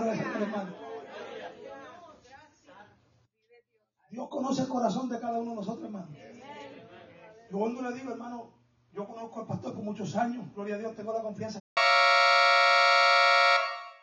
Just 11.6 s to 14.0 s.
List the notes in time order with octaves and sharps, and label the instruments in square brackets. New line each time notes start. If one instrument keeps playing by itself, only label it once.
[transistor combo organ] C#5 E5 F5 A#5 C#6 D6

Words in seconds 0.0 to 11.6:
hermano? Dios conoce el corazón de cada uno de nosotros, hermano. Yo cuando le digo, hermano, yo conozco al pastor por muchos años, gloria a Dios, tengo la confianza.